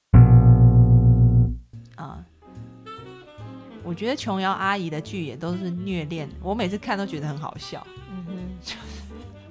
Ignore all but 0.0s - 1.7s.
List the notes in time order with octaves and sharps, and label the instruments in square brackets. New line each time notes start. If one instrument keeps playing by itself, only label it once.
[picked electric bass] A#1 B2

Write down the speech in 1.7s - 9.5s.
啊、我觉得琼瑶阿姨的剧也都是虐恋，我每次看都觉得很好笑，嗯哼，